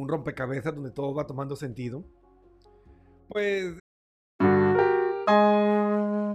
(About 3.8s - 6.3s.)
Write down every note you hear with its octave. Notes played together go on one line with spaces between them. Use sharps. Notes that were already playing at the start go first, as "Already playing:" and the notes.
G2 D3 F#4
G4 A#4
G#3 D#5 G#5 C6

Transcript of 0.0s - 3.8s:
un rompecabezas donde todo va tomando sentido. Pues